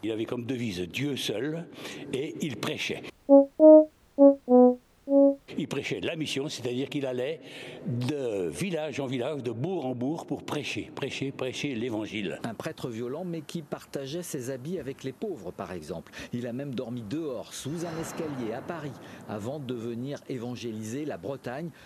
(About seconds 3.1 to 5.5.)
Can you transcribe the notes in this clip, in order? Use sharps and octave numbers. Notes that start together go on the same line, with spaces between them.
C#4
D#4
C#4
B3
C#4